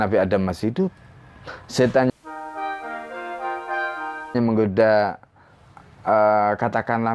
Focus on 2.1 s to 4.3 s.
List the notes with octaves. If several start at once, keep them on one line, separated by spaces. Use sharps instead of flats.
D#4 A#4 G5
D#4 G4 D#5 G5
A#3 D#4 A#4 F5
A#3 F4 C5 F5
F4 A#4 D#5 G5
F4 D#5 G5
D#4 A#4 G5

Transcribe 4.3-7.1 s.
yang menggoda uh, katakanlah